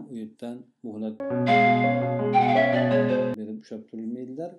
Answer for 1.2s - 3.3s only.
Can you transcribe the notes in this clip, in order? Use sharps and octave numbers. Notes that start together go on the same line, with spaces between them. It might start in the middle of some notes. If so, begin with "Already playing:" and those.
Already playing: C#4
B2
G#3 F5
B2
C#4
B2
G#3
G5
B2 F#5
F5
C#4 E5
B2 D5
G#3 C#5
B2 C5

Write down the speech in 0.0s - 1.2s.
u yerdan muhlat